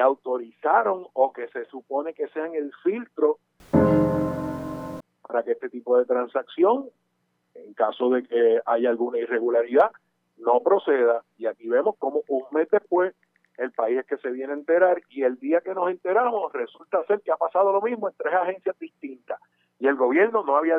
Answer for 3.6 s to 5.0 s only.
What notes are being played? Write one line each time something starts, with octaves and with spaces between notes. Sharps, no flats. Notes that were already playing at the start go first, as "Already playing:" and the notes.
F1 F2 D#3 G#3 C4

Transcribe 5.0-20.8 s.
para que este tipo de transacción, en caso de que haya alguna irregularidad, no proceda. Y aquí vemos como un mes después el país es que se viene a enterar y el día que nos enteramos resulta ser que ha pasado lo mismo en tres agencias distintas y el gobierno no había